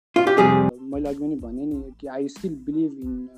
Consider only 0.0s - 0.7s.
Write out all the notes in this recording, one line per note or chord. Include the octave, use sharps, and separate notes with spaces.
F4
G4
F2 C3 G3 G#4